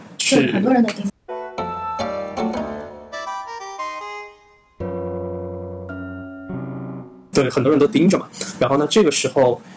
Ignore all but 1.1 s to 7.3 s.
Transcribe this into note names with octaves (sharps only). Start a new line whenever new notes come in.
A3 F#4 B4
F2 A5 E6
A#2 D#3 G3 C#4 D5 F5
F#3 A3 C4 D4 F4 F#4
D2 B3 D#4
E4 D5
G5 B5 D6
A#4
G4
D#4 C6
G#4
F#2 F3 F4 B4 C#5
C#4 E5 F6
C3 F#3